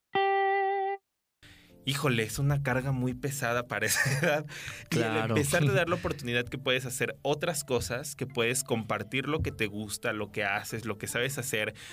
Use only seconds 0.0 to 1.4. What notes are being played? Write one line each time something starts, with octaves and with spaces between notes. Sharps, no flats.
G4